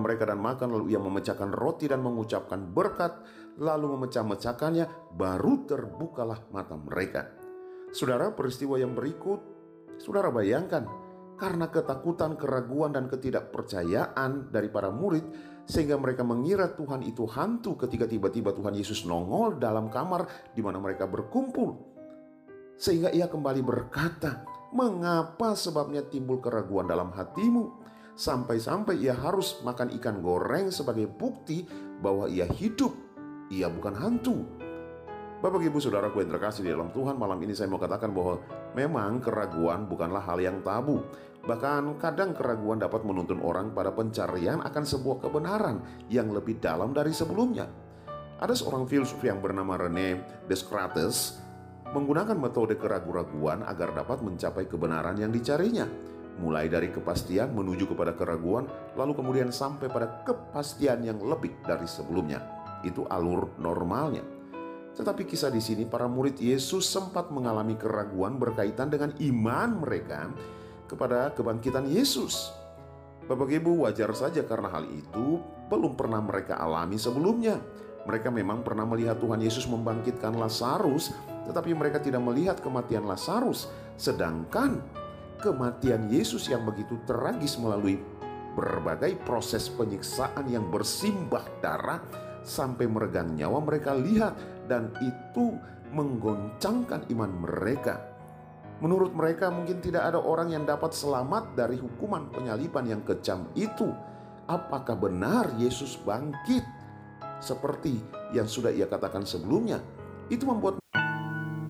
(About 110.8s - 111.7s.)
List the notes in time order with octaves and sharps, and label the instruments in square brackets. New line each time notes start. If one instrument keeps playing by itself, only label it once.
[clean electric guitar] A2 D#3 A5 [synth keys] F#6